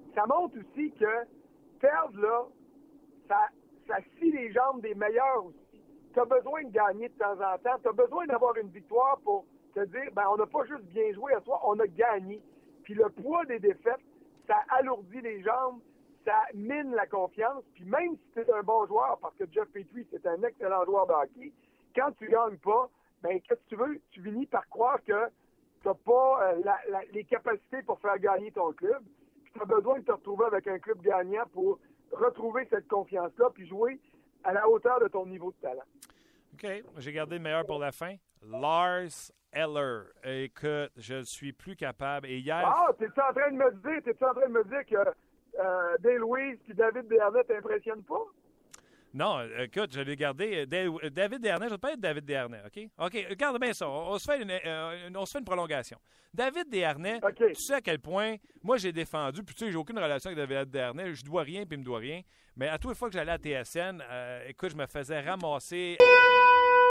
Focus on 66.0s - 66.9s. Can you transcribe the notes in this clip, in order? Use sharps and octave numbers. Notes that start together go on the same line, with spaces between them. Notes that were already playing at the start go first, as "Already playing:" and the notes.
Already playing: B4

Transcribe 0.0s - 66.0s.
ça montre aussi que perdre, là, ça, ça scie les jambes des meilleurs aussi tu besoin de gagner de temps en temps. Tu besoin d'avoir une victoire pour te dire, ben, on n'a pas juste bien joué à soi, on a gagné. Puis le poids des défaites, ça alourdit les jambes, ça mine la confiance. Puis même si tu es un bon joueur, parce que Jeff Petrie, c'est un excellent joueur de hockey, quand tu gagnes pas, ben, qu'est-ce que tu veux? Tu finis par croire que tu n'as pas euh, les capacités pour faire gagner ton club. Puis tu as besoin de te retrouver avec un club gagnant pour retrouver cette confiance-là, puis jouer à la hauteur de ton niveau de talent. OK. J'ai gardé le meilleur pour la fin. Lars Eller. Écoute, je ne suis plus capable. Et hier. Ah, t'es-tu en train de me dire, t'es-tu en train de me dire que euh, Dale Louise et David Bernet t'impressionnent pas? Non, écoute, je l'ai gardé. Euh, David Dernay, je ne pas être David Dernay, OK? OK, regarde bien ça. On, se, fait une, euh, on se fait une prolongation. David Dernay, tu sais à quel point moi j'ai défendu, puis tu sais, j'ai aucune relation avec David Dernay, je dois rien, puis il me doit rien. Mais à toutes les fois que j'allais à TSN, euh, écoute, je me faisais ramasser.